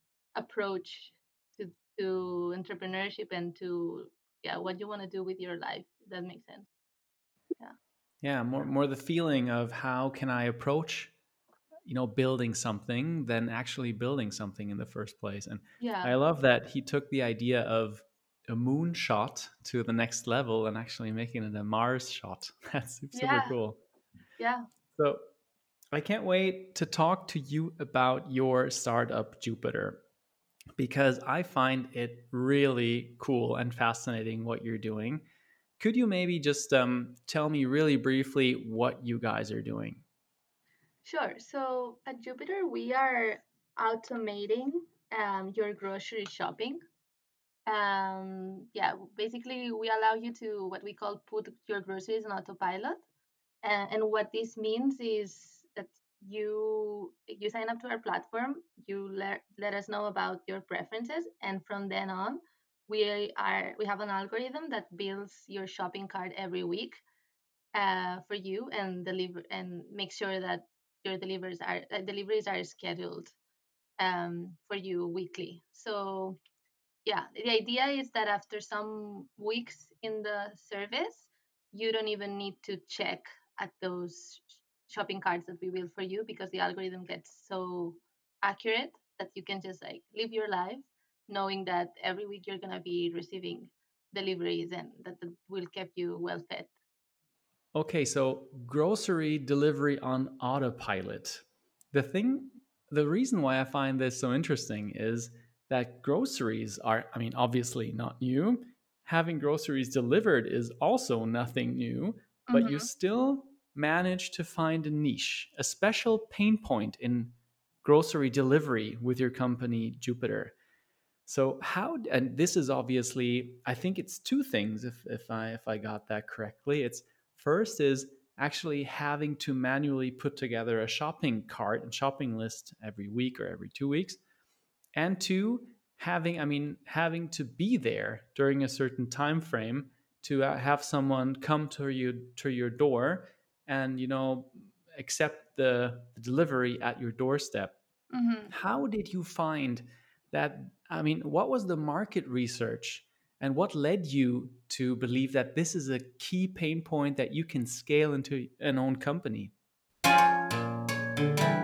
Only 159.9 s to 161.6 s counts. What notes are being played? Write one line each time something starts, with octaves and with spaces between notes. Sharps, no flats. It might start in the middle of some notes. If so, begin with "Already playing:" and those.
F3 C#4 F4 C5 D5 G#5
C#5
A#2
C#5
D3
E3 G3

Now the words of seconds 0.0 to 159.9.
approach to to entrepreneurship and to yeah what you want to do with your life that makes sense. Yeah. Yeah more more the feeling of how can i approach you know building something than actually building something in the first place and yeah. I love that he took the idea of a moon shot to the next level and actually making it a mars shot. That's super yeah. cool. Yeah. So I can't wait to talk to you about your startup, Jupiter, because I find it really cool and fascinating what you're doing. Could you maybe just um, tell me really briefly what you guys are doing? Sure. So at Jupiter, we are automating um, your grocery shopping. Um, yeah, basically, we allow you to what we call put your groceries on autopilot. And what this means is you you sign up to our platform you let, let us know about your preferences and from then on we are we have an algorithm that builds your shopping cart every week uh, for you and deliver and make sure that your deliveries are uh, deliveries are scheduled um, for you weekly. So yeah the idea is that after some weeks in the service you don't even need to check at those shopping carts that we build for you because the algorithm gets so accurate that you can just like live your life knowing that every week you're going to be receiving deliveries and that will keep you well fed. Okay so grocery delivery on autopilot. The thing the reason why i find this so interesting is that groceries are i mean obviously not new. Having groceries delivered is also nothing new but mm-hmm. you still manage to find a niche, a special pain point in grocery delivery with your company Jupiter. So how and this is obviously I think it's two things if if I if I got that correctly. It's first is actually having to manually put together a shopping cart and shopping list every week or every 2 weeks. And two, having I mean having to be there during a certain time frame to uh, have someone come to you to your door and you know accept the, the delivery at your doorstep. Mm-hmm. How did you find that? I mean, what was the market research and what led you to believe that this is a key pain point that you can scale into an own company?